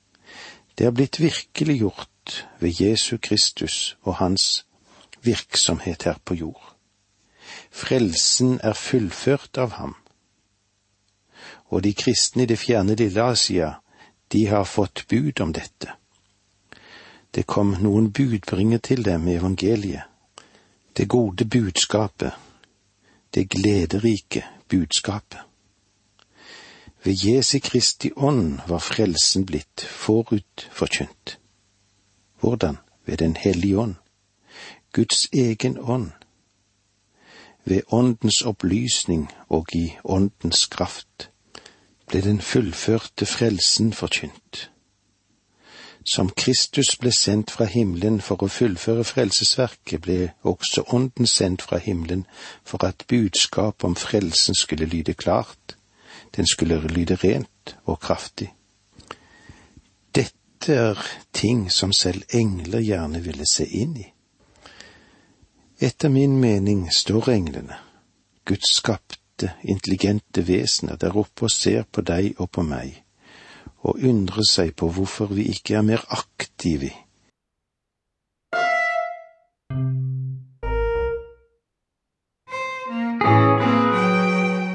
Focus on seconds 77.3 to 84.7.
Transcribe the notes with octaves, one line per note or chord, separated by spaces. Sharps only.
E5 F5
C3
G#1 A#4
B1
C5
A#3
A2 E3 C#4 G#4
A#3 C4 G#4 B4
F#3 G5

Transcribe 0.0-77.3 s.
Det er blitt virkeliggjort ved Jesu Kristus og hans virksomhet her på jord. Frelsen er fullført av ham. Og de kristne i det fjerne lille Asia, de har fått bud om dette. Det kom noen budbringer til dem i evangeliet. Det gode budskapet, det glederike budskapet. Ved Jesu Kristi ånd var frelsen blitt forutforkynt. Hvordan? Ved Den hellige ånd. Guds egen ånd. Ved Åndens opplysning og i Åndens kraft ble den fullførte frelsen forkynt. Som Kristus ble sendt fra himmelen for å fullføre frelsesverket, ble også Ånden sendt fra himmelen for at budskap om frelsen skulle lyde klart den skulle lyde rent og kraftig. Dette er ting som selv engler gjerne ville se inn i. Etter min mening står englene, Guds skapte, intelligente vesener, der oppe og ser på deg og på meg, og undrer seg på hvorfor vi ikke er mer aktive